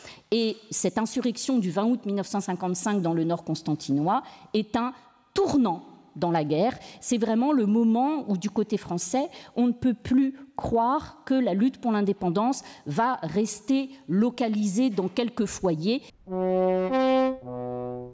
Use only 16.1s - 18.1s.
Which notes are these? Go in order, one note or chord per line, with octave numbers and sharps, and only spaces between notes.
F#3
C4
B2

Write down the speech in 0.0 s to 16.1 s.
Et cette insurrection du 20 août 1955 dans le nord constantinois est un tournant dans la guerre. C'est vraiment le moment où, du côté français, on ne peut plus croire que la lutte pour l'indépendance va rester localisée dans quelques foyers.